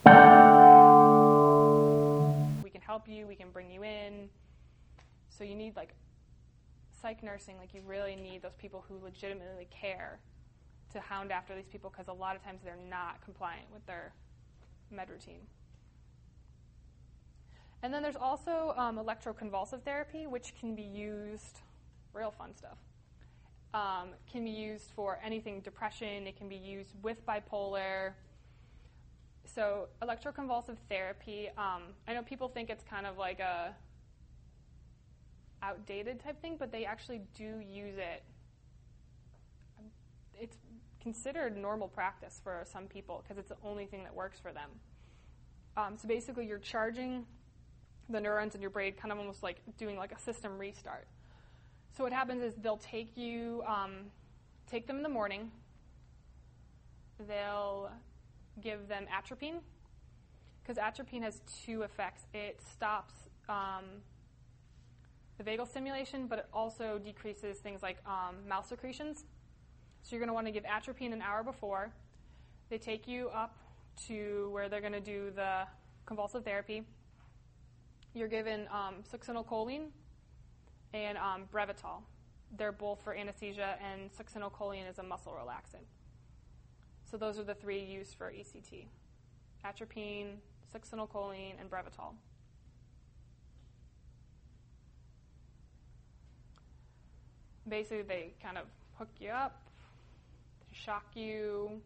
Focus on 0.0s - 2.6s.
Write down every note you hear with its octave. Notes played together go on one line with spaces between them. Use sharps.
D3 A3 D5 F#5 G5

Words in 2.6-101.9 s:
we can help you. We can bring you in. So you need like psych nursing. Like, you really need those people who legitimately care to hound after these people because a lot of times they're not compliant with their med routine. And then there's also um, electroconvulsive therapy, which can be used, real fun stuff um, can be used for anything depression, it can be used with bipolar. So, electroconvulsive therapy, um, I know people think it's kind of like a outdated type thing, but they actually do use it. It's considered normal practice for some people because it's the only thing that works for them. Um, so basically, you're charging the neurons in your brain, kind of almost like doing like a system restart. So what happens is they'll take you, um, take them in the morning. They'll give them atropine because atropine has two effects. It stops um, the vagal stimulation, but it also decreases things like um, mouth secretions. So you're going to want to give atropine an hour before. They take you up to where they're going to do the convulsive therapy. You're given um, succinylcholine, and um, Brevital. They're both for anesthesia, and succinylcholine is a muscle relaxant. So those are the three used for ECT atropine, succinylcholine, and Brevital. Basically, they kind of hook you up, shock you